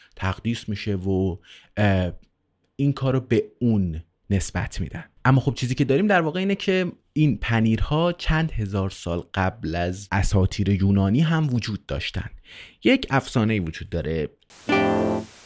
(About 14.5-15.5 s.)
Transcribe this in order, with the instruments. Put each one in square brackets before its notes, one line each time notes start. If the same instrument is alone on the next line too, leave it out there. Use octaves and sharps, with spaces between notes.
[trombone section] F2 A2 [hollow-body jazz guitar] D4 G4